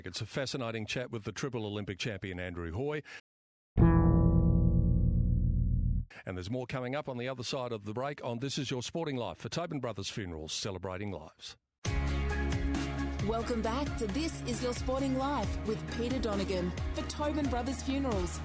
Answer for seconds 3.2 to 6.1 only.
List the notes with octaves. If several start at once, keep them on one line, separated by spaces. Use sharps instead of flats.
E1 A#1 E3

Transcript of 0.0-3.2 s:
It's a fascinating chat with the triple Olympic champion Andrew Hoy,